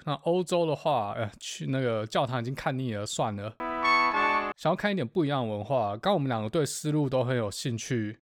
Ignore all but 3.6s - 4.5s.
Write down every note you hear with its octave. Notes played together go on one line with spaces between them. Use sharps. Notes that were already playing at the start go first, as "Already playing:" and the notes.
Already playing: B3 E4
A5 C#6
G#3 D4 F#4 A5 C#6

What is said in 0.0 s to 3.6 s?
那欧洲的话，呃，去那个教堂已经看腻了，算了。